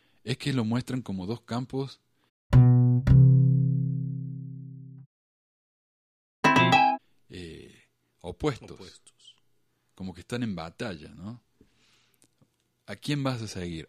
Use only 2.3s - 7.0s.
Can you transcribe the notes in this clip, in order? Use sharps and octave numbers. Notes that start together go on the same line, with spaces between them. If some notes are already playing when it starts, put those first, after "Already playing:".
B2
C3 E3
C4 E4
B2 F3 E4
E5 G5 G#5